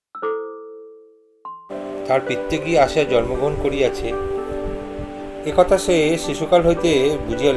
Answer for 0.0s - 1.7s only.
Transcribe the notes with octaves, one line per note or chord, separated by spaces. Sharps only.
E6
E4 A4 C5 D6
C6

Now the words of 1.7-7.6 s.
তার পিত্তে গিয়ে আসিয়া জন্মগ্রহণ করিয়াছে। একথা সে শিশুকাল হইতে বুঝিয়া